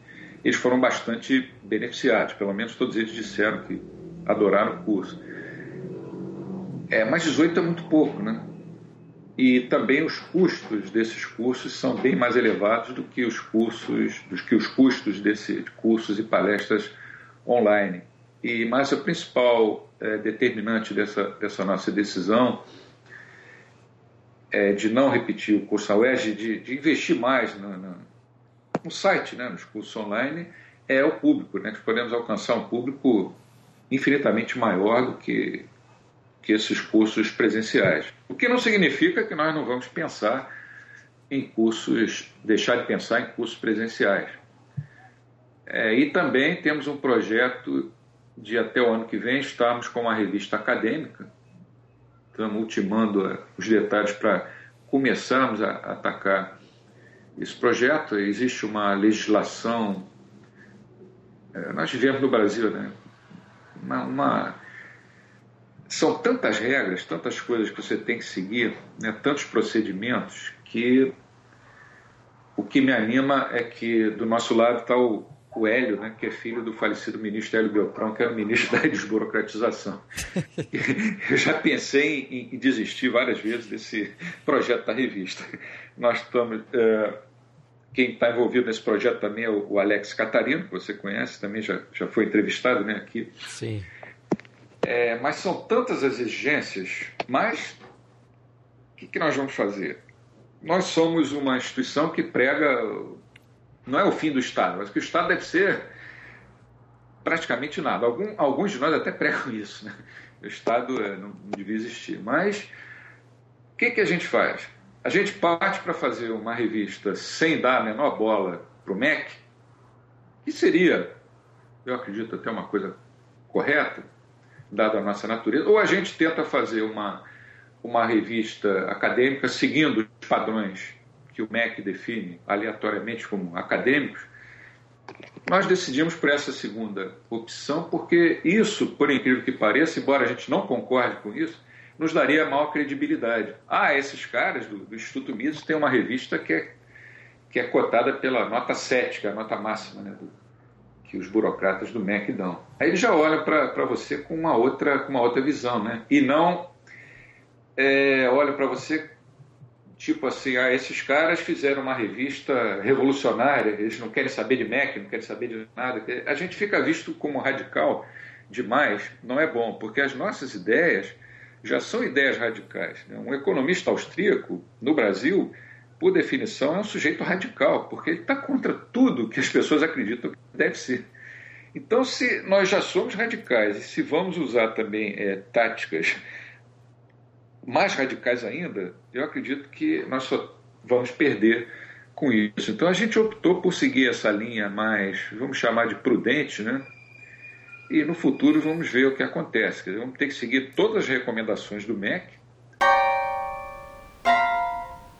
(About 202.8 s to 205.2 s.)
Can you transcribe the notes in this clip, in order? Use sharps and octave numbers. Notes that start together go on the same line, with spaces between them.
C#5 D5 G5 A#5
C5 F5 A#5 B5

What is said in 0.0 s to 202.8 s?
Eles foram bastante beneficiados, pelo menos todos eles disseram que adoraram o curso. É, mas 18 é muito pouco, né? E também os custos desses cursos são bem mais elevados do que os cursos, do que os custos desses de cursos e palestras online. E mas o principal é, determinante dessa, dessa nossa decisão é, de não repetir o curso UERJ, de, de investir mais no, no, no, site, né, nos cursos online, é o público. Né? Nós podemos alcançar um público infinitamente maior do que, que esses cursos presenciais. O que não significa que nós não vamos pensar em cursos, deixar de pensar em cursos presenciais. É, e também temos um projeto de até o ano que vem estarmos com uma revista acadêmica estamos ultimando eh, os detalhes para começarmos a atacar esse projeto. Existe uma legislação, eh, nós vivemos no Brasil, né? Uma, uma, são tantas regras, tantas coisas que você tem que seguir, né? tantos procedimentos, que o que me anima é que do nosso lado está o, o Hélio, né, que é filho do falecido ministro Hélio Beltrão, que era o ministro da desburocratização. Eu já pensei em, em, desistir várias vezes desse projeto da revista. Nós estamos. É, quem está envolvido nesse projeto também é o, o, Alex Catarino, que você conhece, também já, já foi entrevistado né, aqui. Sim. É, mas são tantas as exigências, mas o que, que nós vamos fazer? Nós somos uma instituição que prega, não é o fim do Estado, mas que o Estado deve ser praticamente nada. Algum, alguns de nós até pregam isso, né? O Estado é, não, não devia existir. Mas o que, que a gente faz? A gente parte para fazer uma revista sem dar a menor bola para o MEC, que seria, eu acredito, até uma coisa correta, dada a nossa natureza, ou a gente tenta fazer uma uma revista acadêmica seguindo os padrões que o MEC define aleatoriamente como acadêmicos, nós decidimos por essa segunda opção, porque isso, por incrível que pareça, embora a gente não concorde com isso, nos daria maior credibilidade. Ah, esses caras do, do Instituto Mises têm uma revista que é, que é cotada pela nota 7, que é a nota máxima né, do, que os burocratas do MEC dão. Aí eles já olham para você com uma, outra, com uma outra visão, né? e não é, olha para você, tipo assim, ah, esses caras fizeram uma revista revolucionária, eles não querem saber de Mac, não querem saber de nada. A gente fica visto como radical demais, não é bom, porque as nossas ideias já são ideias radicais. Né? Um economista austríaco no Brasil, por definição, é um sujeito radical, porque ele está contra tudo que as pessoas acreditam que deve ser. Então, se nós já somos radicais e se vamos usar também é, táticas mais radicais ainda, eu acredito que nós só vamos perder com isso. Então a gente optou por seguir essa linha mais, vamos chamar de prudente, né? E no futuro vamos ver o que acontece. Dizer, vamos ter que seguir todas as recomendações do MEC.